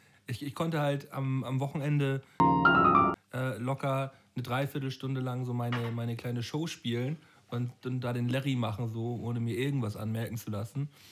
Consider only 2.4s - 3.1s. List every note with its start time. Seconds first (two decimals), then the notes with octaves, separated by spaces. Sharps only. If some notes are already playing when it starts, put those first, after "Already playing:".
Already playing: D#2 C#3 F3 A#5 C6
2.65 F6
2.75 E6
2.84 D#6
2.95 D6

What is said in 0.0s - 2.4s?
Ich, ich konnte halt am, am Wochenende